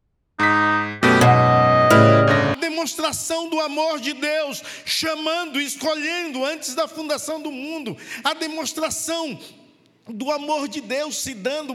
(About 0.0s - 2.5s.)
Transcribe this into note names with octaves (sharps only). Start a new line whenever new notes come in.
G#2 D#4 B6
F#2 B2 A3 B3 G4
G#2 B2 D#5
A2 C#3 G3 E4 B4 F6
G1 D3 A#6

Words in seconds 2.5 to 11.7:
demonstração do amor de Deus, chamando, escolhendo antes da fundação do mundo, a demonstração do amor de Deus se dando,